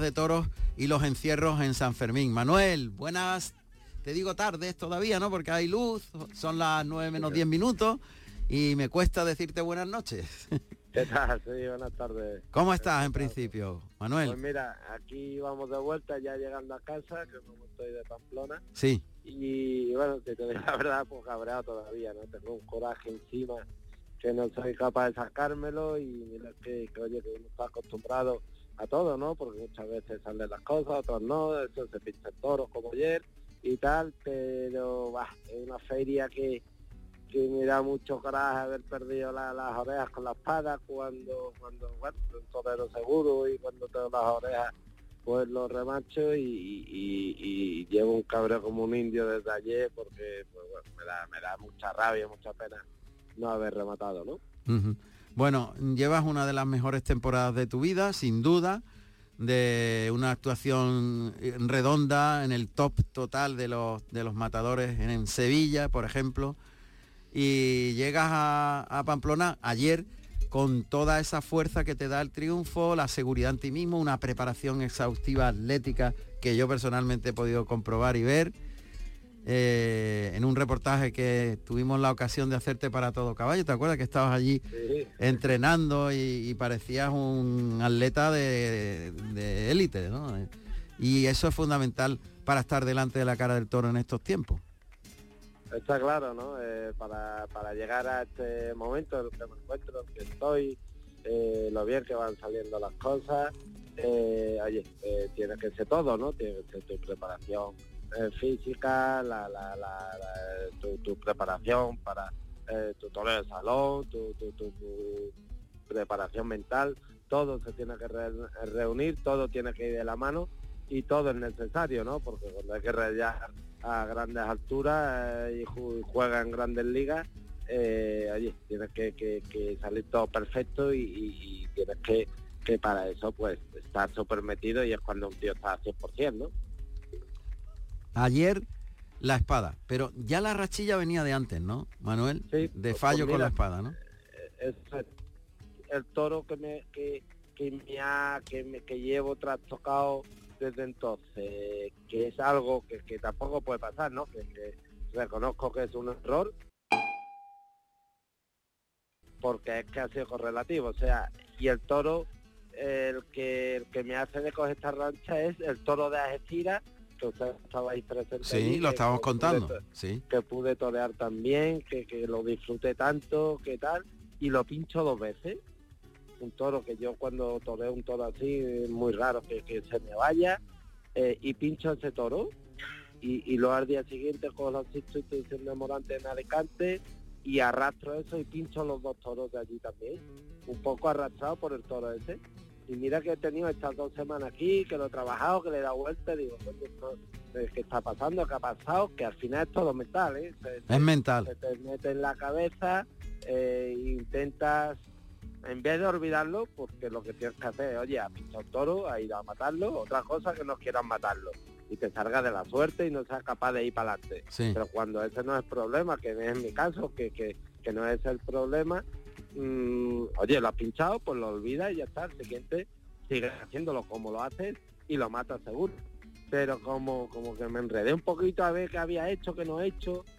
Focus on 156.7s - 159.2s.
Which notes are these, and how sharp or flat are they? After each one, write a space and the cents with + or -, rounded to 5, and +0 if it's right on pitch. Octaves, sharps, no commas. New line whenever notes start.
G5 +40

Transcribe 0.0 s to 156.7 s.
de toros y los encierros en San Fermín. Manuel, buenas, te digo tardes todavía, ¿no? Porque hay luz, son las 9 menos 10 minutos y me cuesta decirte buenas noches. ¿Qué tal? Sí, buenas tardes. ¿Cómo estás en principio, Manuel? Pues mira, aquí vamos de vuelta, ya llegando a casa, que como estoy de Pamplona. Sí. Y bueno, si te digo la verdad, pues cabreado todavía, ¿no? Tengo un coraje encima que no soy capaz de sacármelo y mira que, oye, que uno está acostumbrado a todo, ¿no? Porque muchas veces salen las cosas, otras no, eso se pinchan toros como ayer y tal, pero bah, es una feria que, que me da mucho coraje haber perdido la- las orejas con la espada cuando, cuando bueno, un torero seguro y cuando tengo las orejas pues lo remacho y- y llevo un cabreo como un indio desde ayer porque pues, bueno, me, da, me da mucha rabia, mucha pena no haber rematado, ¿no? Bueno, llevas una de las mejores temporadas de tu vida, sin duda, de una actuación eh, redonda en el top total de los, de los matadores en, Sevilla, por ejemplo, y llegas a, a Pamplona ayer con toda esa fuerza que te da el triunfo, la seguridad en ti mismo, una preparación exhaustiva atlética que yo personalmente he podido comprobar y ver eh, en un reportaje que tuvimos la ocasión de hacerte para todo caballo. ¿Te acuerdas que estabas allí Sí. entrenando y, y parecías un atleta de de élite, ¿no? Y eso es fundamental para estar delante de la cara del toro en estos tiempos. Está claro, ¿no? Eh, para, para llegar a este momento en el que me encuentro, en que estoy, eh, lo bien que van saliendo las cosas, oye, tiene que ser todo, ¿no? Tiene que ser tu preparación eh, física, la, la, la- tu, tu preparación para eh, tu torneo de salón, tu, tu- tu- preparación mental, todo se tiene que re- reunir, todo tiene que ir de la mano y todo es necesario, ¿no? Porque cuando hay que rayar a grandes alturas eh, y ju- juega en grandes ligas, oye, tienes que, salir todo perfecto y, tienes que, que para eso pues estar súper metido y es cuando un tío está al 100%, ¿no? Ayer la espada, pero ya la rachilla venía de antes, ¿no, Manuel? de fallo pues con la espada, ¿no? es el toro que me que, que me ha que me que llevo trastocado desde entonces que es algo que, que tampoco puede pasar no que, que reconozco que es un error